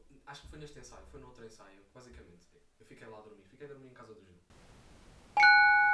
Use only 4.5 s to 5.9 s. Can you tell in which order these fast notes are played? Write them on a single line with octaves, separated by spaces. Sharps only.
G#5 C#7 F#6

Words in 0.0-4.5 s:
Acho que foi neste ensaio, foi no outro ensaio, basicamente. Eu fiquei lá a dormir. Fiquei a dormir em casa do gelo.